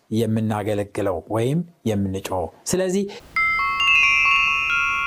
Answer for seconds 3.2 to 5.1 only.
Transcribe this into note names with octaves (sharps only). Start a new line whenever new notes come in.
E6 C7
C#6
C#6 F7
E7
D#7
C#6 D7
C#6
F7
E7
C#6
F6 D#7